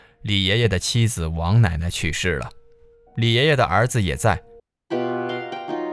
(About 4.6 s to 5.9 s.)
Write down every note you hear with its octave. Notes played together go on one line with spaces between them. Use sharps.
B2 F4 G4 B5
F5 A#5 C6
G5 A#5
F#3 D#4 F4